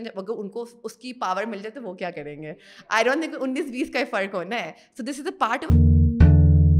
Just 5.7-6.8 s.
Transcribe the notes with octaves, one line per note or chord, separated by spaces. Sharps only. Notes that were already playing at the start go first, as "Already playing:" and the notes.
Already playing: E2 D3 A#3
E2 D3